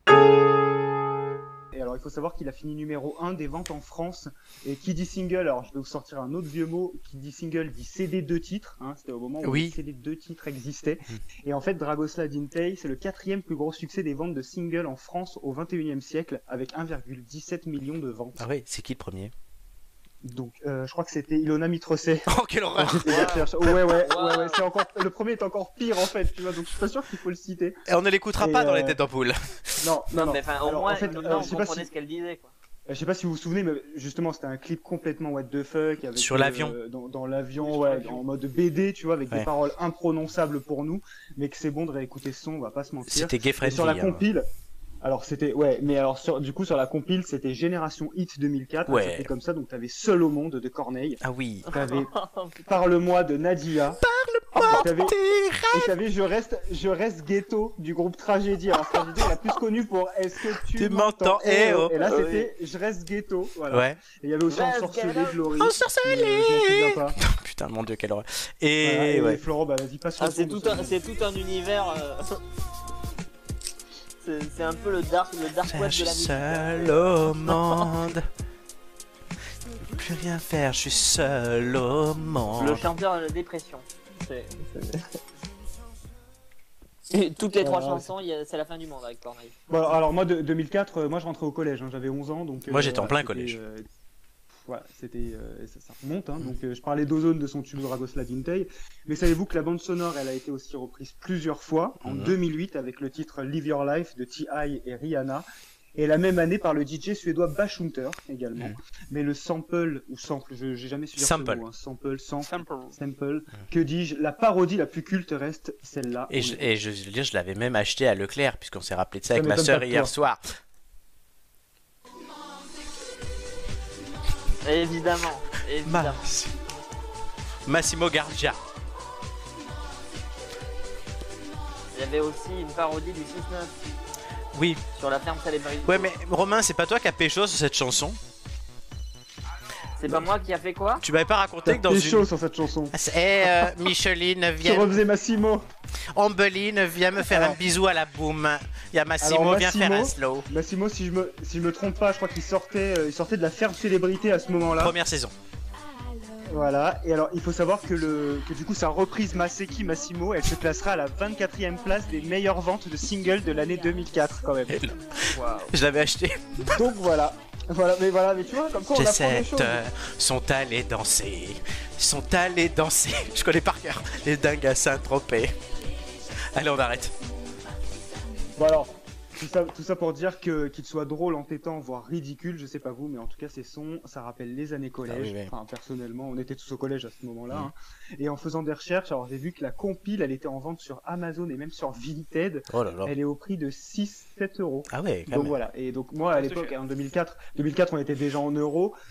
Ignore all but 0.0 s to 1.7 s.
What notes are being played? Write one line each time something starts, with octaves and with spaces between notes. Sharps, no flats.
C#3 G#4 A4 D#6 G#6 F7